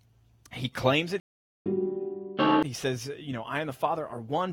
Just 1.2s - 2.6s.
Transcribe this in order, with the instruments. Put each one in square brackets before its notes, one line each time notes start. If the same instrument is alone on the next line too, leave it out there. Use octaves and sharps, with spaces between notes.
[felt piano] G3 F#4
[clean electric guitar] D3 D#4 C#5